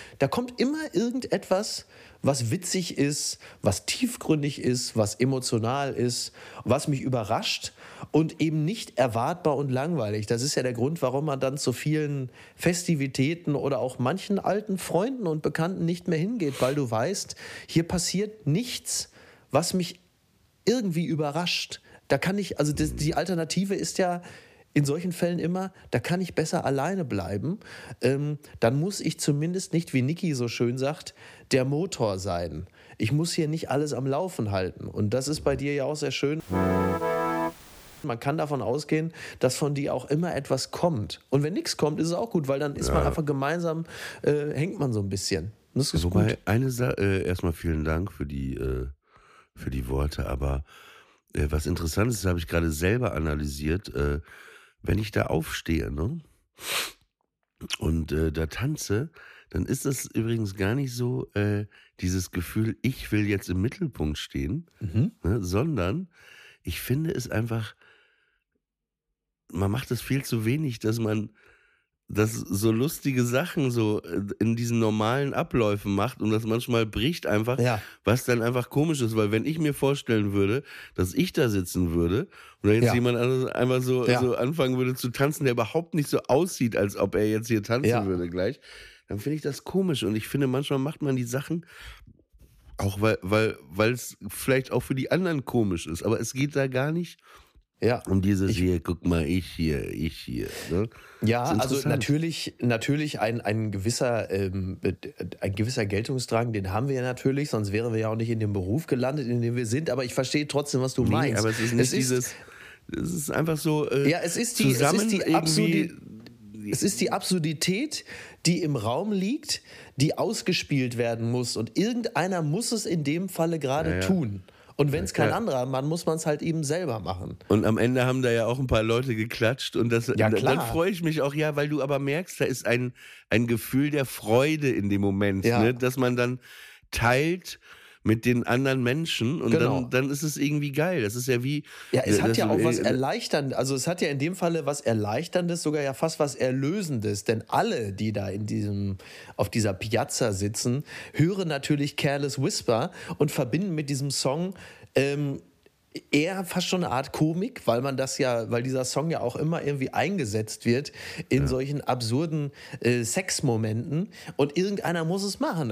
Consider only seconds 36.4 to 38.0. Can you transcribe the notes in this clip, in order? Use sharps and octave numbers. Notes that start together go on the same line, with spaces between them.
F#2 E3 B3 E4 A4
E3 B3 E4 A4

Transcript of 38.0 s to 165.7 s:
Man kann davon ausgehen, dass von dir auch immer etwas kommt. Und wenn nichts kommt, ist es auch gut, weil dann ist man einfach gemeinsam, äh, hängt man so ein bisschen. Das ist Wobei, gut. eine Sache, äh, erstmal vielen Dank für die, äh, für die Worte, aber äh, was interessant ist, habe ich gerade selber analysiert, äh, wenn ich da aufstehe, ne? Und äh, da tanze, dann ist das übrigens gar nicht so äh, dieses Gefühl, ich will jetzt im Mittelpunkt stehen, ne, sondern ich finde es einfach, man macht es viel zu wenig, dass man dass so lustige Sachen so äh, in diesen normalen Abläufen macht und das manchmal bricht einfach, Ja. was dann einfach komisch ist, weil wenn ich mir vorstellen würde, dass ich da sitzen würde und dann jetzt Ja. jemand anderes einmal so, Ja. so anfangen würde zu tanzen, der überhaupt nicht so aussieht, als ob er jetzt hier tanzen würde gleich, dann finde ich das komisch und ich finde manchmal macht man die Sachen auch weil weil weil es vielleicht auch für die anderen komisch ist, aber es geht da gar nicht Ja. um dieses hier, guck mal, ich hier, ich hier. Ne? Ja, Ist also natürlich, natürlich ein, ein gewisser, ähm, ein gewisser Geltungsdrang, den haben wir ja natürlich, sonst wären wir ja auch nicht in dem Beruf gelandet, in dem wir sind. Aber ich verstehe trotzdem, was du Nee, meinst. aber es ist nicht dieses. Es ist einfach so. Äh, Ja, es ist die- es zusammen ist die Es ist die Absurdität, die im Raum liegt, die ausgespielt werden muss. Und irgendeiner muss es in dem Falle gerade Ja, ja. tun. Und wenn es kein Ja. anderer, man muss man es halt eben selber machen. Und am Ende haben da ja auch ein paar Leute geklatscht und das Ja, klar. dann freue ich mich auch, ja, weil du aber merkst, da ist ein, ein Gefühl der Freude in dem Moment, Ja. ne, dass man dann teilt mit den anderen Menschen und Genau. dann, dann ist es irgendwie geil. Das ist ja wie. Ja, es hat ja auch was äh, Erleichterndes, also es hat ja in dem Falle was Erleichterndes, sogar ja fast was Erlösendes, denn alle, die da in diesem, auf dieser Piazza sitzen, hören natürlich Careless Whisper und verbinden mit diesem Song ähm, eher fast schon eine Art Komik, weil man das ja, weil dieser Song ja auch immer irgendwie eingesetzt wird in ja. solchen absurden äh, Sexmomenten und irgendeiner muss es machen.